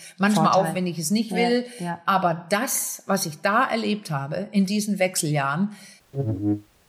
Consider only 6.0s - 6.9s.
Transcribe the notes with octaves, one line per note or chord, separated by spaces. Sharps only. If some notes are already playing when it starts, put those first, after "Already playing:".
C#3
A2
F#2
G#2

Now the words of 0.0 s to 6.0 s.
manchmal Vorteil. auch, wenn ich es nicht Ja, will. ja. Aber das, was ich da erlebt habe in diesen Wechseljahren,